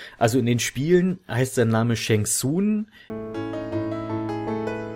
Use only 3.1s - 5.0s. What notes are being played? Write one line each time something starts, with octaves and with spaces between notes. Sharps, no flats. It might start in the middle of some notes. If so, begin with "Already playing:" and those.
Already playing: A2 A3 G#4
A2 C#4
D#4
A2 D#4
E4
A2 A4
G#4
A3 A4
B4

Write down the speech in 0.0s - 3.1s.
Also in den Spielen heißt sein Name Shang Tsung,